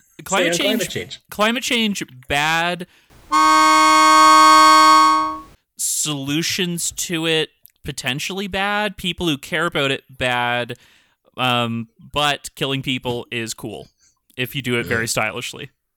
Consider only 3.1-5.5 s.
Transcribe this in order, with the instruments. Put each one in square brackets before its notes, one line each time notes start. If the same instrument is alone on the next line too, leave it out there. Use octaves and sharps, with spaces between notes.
[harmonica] D#4 C#6